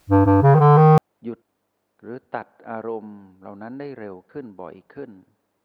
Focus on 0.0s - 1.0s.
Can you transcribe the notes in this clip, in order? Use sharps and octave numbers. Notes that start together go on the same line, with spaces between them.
G2
G2
C#3
D#3
D3
D#3